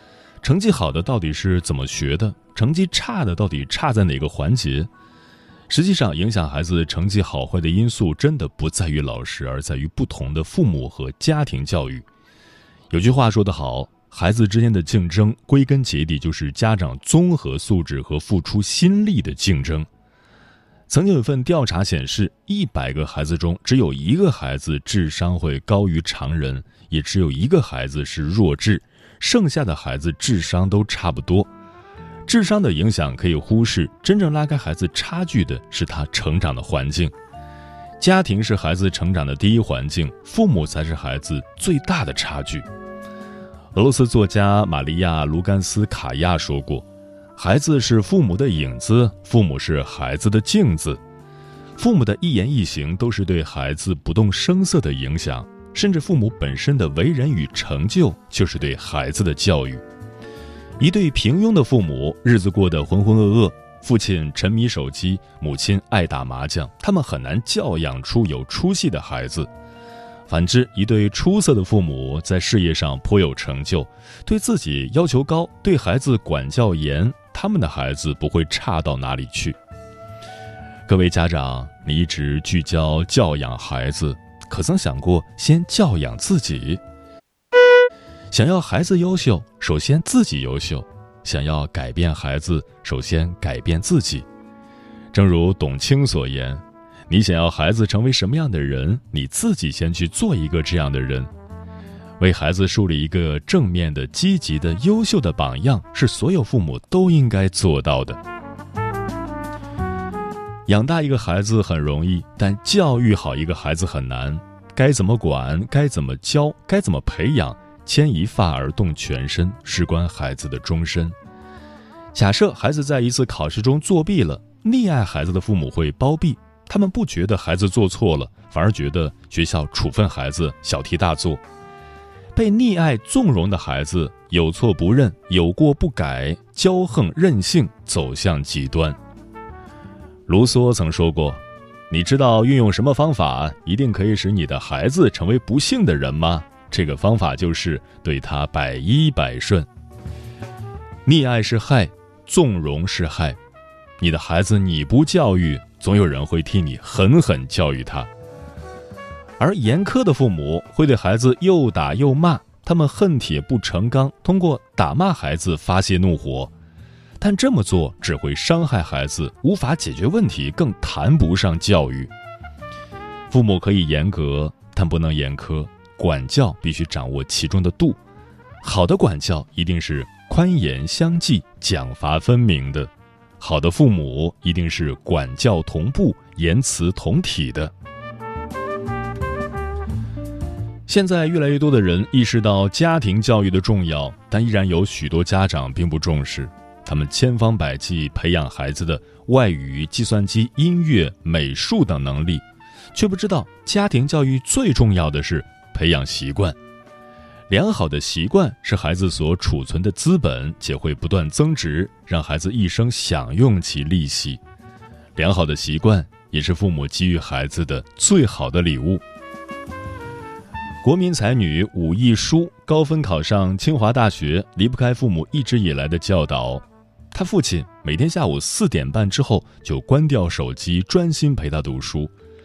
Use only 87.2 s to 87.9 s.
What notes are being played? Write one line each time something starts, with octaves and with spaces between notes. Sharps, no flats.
B4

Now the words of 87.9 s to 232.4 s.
想要孩子优秀，首先自己优秀；想要改变孩子，首先改变自己。正如董卿所言：“你想要孩子成为什么样的人，你自己先去做一个这样的人。”为孩子树立一个正面的、积极的、优秀的榜样，是所有父母都应该做到的。养大一个孩子很容易，但教育好一个孩子很难。该怎么管？该怎么教？该怎么培养？牵一发而动全身，事关孩子的终身。假设孩子在一次考试中作弊了，溺爱孩子的父母会包庇，他们不觉得孩子做错了，反而觉得学校处分孩子小题大做。被溺爱纵容的孩子，有错不认，有过不改，骄横任性，走向极端。卢梭曾说过。你知道运用什么方法一定可以使你的孩子成为不幸的人吗？这个方法就是对他百依百顺。溺爱是害，纵容是害。你的孩子你不教育，总有人会替你狠狠教育他。而严苛的父母会对孩子又打又骂，他们恨铁不成钢，通过打骂孩子发泄怒火。但这么做只会伤害孩子，无法解决问题，更谈不上教育。父母可以严格，但不能严苛。管教必须掌握其中的度。好的管教一定是宽严相济、奖罚分明的。好的父母一定是管教同步、言辞同体的。现在越来越多的人意识到家庭教育的重要，但依然有许多家长并不重视。他们千方百计培养孩子的外语、计算机、音乐、美术等能力，却不知道家庭教育最重要的是培养习惯。良好的习惯是孩子所储存的资本，且会不断增值，让孩子一生享用其利息。良好的习惯也是父母给予孩子的最好的礼物。国民才女武亦姝高分考上清华大学，离不开父母一直以来的教导。他父亲每天下午四点半之后就关掉手机，专心陪他读书。